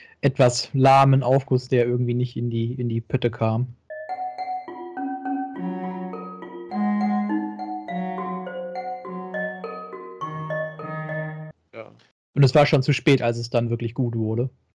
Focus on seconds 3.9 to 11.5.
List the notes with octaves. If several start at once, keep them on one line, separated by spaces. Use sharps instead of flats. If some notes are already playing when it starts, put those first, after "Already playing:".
Already playing: D#5
F#5
F#5
F4
C#4
C#4
F#3 F4
F4
A#4
F4
G#3 F#5
F#5
D#4
F#5
F#3 F5
F#4
C5
F#5
F#3 F#4
D#5
A#4
F#4
D#3 C#6
D#5
D#3 A#4
D#5